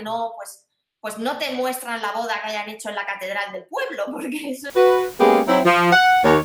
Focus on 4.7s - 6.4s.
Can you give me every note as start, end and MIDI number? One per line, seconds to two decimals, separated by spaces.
4.76 5.06 66
4.76 5.06 71
5.20 5.41 56
5.20 5.41 58
5.20 5.41 59
5.20 5.41 61
5.20 5.41 67
5.20 5.41 68
5.47 5.60 54
5.47 5.60 60
5.47 5.60 63
5.47 5.60 64
5.65 5.90 53
5.92 6.21 78
6.24 6.39 39
6.24 6.39 73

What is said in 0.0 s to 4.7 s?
no, pues, pues no te muestran la boda que hayan hecho en la catedral del pueblo, porque eso